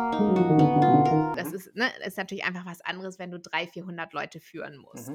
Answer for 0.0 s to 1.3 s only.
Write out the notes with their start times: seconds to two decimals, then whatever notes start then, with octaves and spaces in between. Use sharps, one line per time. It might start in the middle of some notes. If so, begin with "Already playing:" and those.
Already playing: A#3 F#4 A#4
0.12 D#4
0.19 G#3
0.28 F#3
0.36 F3 F#4
0.49 D#3
0.58 D3 B3
0.76 D3
0.82 F4
0.88 B2
0.93 D3
1.05 A#4
1.10 D#3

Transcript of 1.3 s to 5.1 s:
das mhm. ist, ne, ist natürlich einfach was anderes, wenn du drei, vierhundert Leute führen musst, mhm.